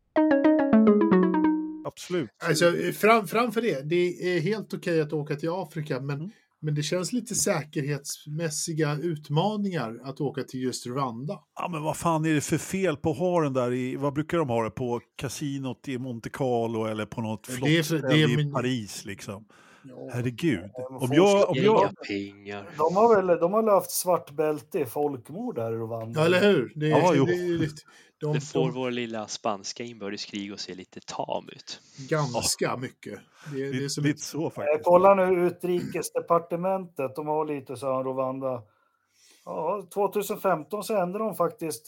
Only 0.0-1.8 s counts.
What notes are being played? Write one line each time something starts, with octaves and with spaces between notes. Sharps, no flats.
D#4 D#5
C#4 C#5
D#4 D#5
C#4 C#5
A3 A4
G#3 G#4
E4
F#3 F#4
E4
D#4
D#4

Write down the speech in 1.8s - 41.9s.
absolut. Alltså, fram, framför det, det är helt okej att åka till Afrika, men, Mm. Men det känns lite säkerhetsmässiga utmaningar att åka till just Rwanda. Ja, men vad fan är det för fel på att ha den där i, vad brukar de ha det på, kasinot i Monte Carlo eller på något det är i Paris liksom? Ja. Herregud. Om jag, om jag, pengar. De har väl de har haft svart bälte i folkmord där i Rwanda. Ja, eller hur? Det, är- Ja, jo. det, är lite- de, Det får de, vår lilla spanska inbördeskrig att se lite tam ut. ganska mycket. Det, är- det är lite, som lite så faktiskt. kollar nu utrikesdepartementet, de har lite så här Rwanda. Ja, 2015 så ändrade de faktiskt